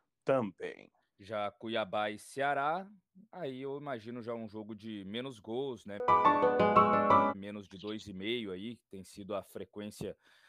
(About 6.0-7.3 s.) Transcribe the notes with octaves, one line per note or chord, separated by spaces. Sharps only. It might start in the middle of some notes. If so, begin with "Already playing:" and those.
Already playing: B3
G#3 B5 D6
D4 A5 C#6
B3
G#3
G#3 C#6 E6
D4
C#4 B5 D6